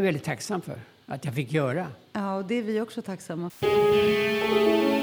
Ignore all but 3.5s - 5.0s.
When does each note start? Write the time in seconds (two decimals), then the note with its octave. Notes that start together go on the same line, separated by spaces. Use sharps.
3.63 G#3 G#4
3.92 A3
4.02 G#3
4.07 A3
4.41 A4
4.52 G#4
4.66 E4
4.80 C#4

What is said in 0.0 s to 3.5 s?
väldigt tacksam för att jag fick göra. Ja, och det är vi också tacksamma